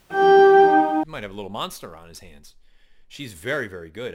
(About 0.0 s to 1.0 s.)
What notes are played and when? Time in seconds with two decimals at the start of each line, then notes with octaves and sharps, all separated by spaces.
0.12 G4 G5
0.66 D#4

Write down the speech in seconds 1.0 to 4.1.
might have a little monster on his hands. She's very, very good.